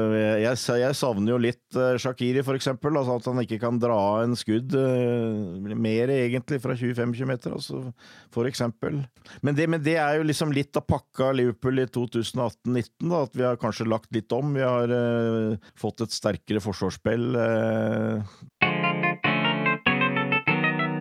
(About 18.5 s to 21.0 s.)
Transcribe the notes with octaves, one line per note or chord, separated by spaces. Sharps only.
D3 F3 G#3 F#4
F4
F4
D3 F3 A3 C#4 F#4
A#4
C5
C#3 F#3 B3 C#5
C5
A4
A4
D#3 F#3 B3 A4
D#5
E5